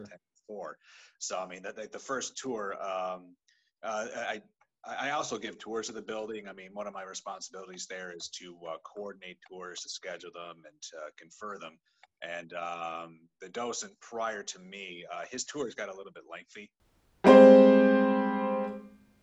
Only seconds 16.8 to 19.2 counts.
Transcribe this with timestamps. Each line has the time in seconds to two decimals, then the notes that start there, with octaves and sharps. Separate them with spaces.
17.24 G3 G#3 C4 C5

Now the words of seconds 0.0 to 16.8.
intended for. So I mean, that like the first tour, um, uh, I. I also give tours of the building. I mean, one of my responsibilities there is to uh, coordinate tours, to schedule them, and to confer them. And um, the docent prior to me, uh, his tours got a little bit lengthy